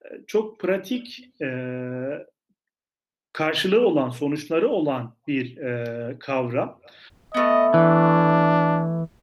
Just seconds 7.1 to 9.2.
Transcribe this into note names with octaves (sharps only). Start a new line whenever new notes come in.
A3 B3 D#5
E3 D4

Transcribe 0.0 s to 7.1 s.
çok pratik karşılığı olan, sonuçları olan bir kavram.